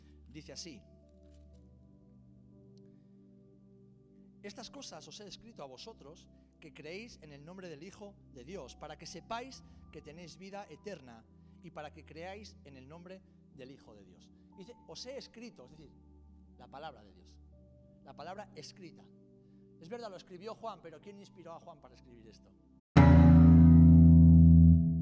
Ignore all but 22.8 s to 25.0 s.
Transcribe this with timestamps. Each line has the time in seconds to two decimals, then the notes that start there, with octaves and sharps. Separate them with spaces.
22.97 E2 C#3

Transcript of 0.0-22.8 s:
dice así. Estas cosas os he escrito a vosotros que creéis en el nombre del Hijo de Dios, para que sepáis que tenéis vida eterna y para que creáis en el nombre del Hijo de Dios. Dice, os he escrito, es decir, la palabra de Dios, la palabra escrita. Es verdad, lo escribió Juan, pero ¿quién inspiró a Juan para escribir esto?